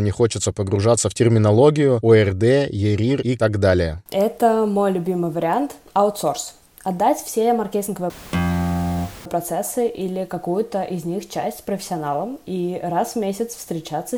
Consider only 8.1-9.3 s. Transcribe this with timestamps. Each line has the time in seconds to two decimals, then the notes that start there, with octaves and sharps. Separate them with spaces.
8.33 F2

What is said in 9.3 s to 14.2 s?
процессы или какую-то из них часть профессионалам и раз в месяц встречаться